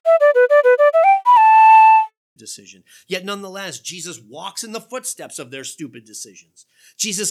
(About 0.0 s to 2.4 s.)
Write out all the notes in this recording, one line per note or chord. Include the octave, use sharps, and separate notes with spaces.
E5
D5
B4
D5
B4
D5
E5
G5
B5
A5